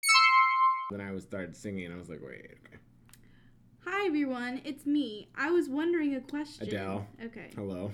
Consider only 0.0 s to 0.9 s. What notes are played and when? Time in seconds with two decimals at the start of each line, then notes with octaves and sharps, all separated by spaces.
0.03 C#7
0.09 E6
0.14 C6